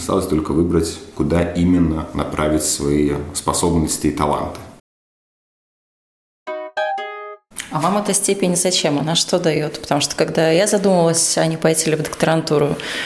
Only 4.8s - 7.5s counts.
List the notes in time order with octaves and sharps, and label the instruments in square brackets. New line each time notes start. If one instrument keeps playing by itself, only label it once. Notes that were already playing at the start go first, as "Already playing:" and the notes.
[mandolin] D#4 F#4 B5
D#5 G5 G#5
G#4 D#5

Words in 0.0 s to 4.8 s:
Осталось только выбрать, куда именно направить свои способности и таланты.